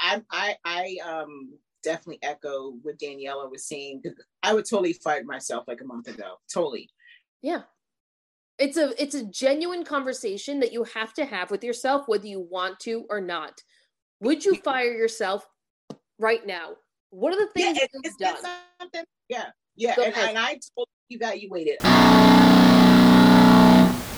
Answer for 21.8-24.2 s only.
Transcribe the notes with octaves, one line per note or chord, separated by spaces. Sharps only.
F#2 B2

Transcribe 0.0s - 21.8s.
I, I, I, um, definitely echo what Daniela was saying. I would totally fight myself like a month ago. Totally. Yeah. It's a it's a genuine conversation that you have to have with yourself, whether you want to or not. Would you fire yourself right now? What are the things yeah, done? Yeah, yeah, and, and, I totally evaluated.